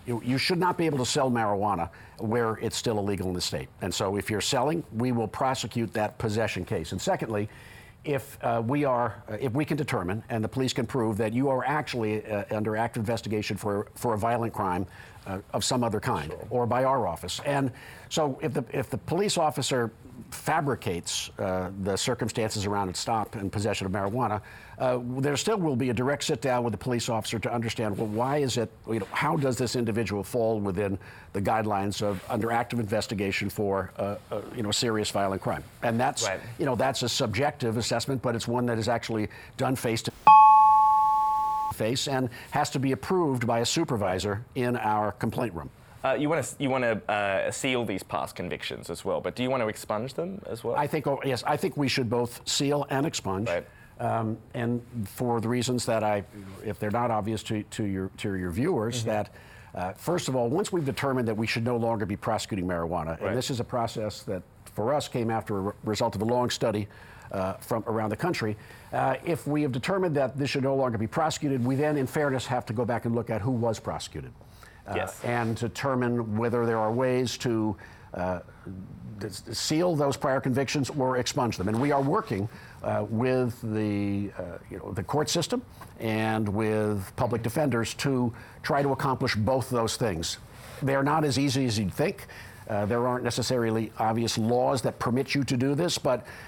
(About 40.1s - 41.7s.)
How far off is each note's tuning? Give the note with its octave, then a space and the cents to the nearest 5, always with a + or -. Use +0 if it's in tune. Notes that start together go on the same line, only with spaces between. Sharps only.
A5 -35 C#6 +0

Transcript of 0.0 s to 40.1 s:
You, you should not be able to sell marijuana where it's still illegal in the state. And so, if you're selling, we will prosecute that possession case. And secondly. If uh, we are, uh, if we can determine, and the police can prove that you are actually uh, under active investigation for for a violent crime uh, of some other kind, or by our office, and so if the if the police officer fabricates uh, the circumstances around its stop and possession of marijuana, uh, there still will be a direct sit down with the police officer to understand well why is it you know how does this individual fall within the guidelines of under active investigation for uh, uh, you know serious violent crime, and that's Right. you know that's a subjective assessment, but it's one that is actually done face to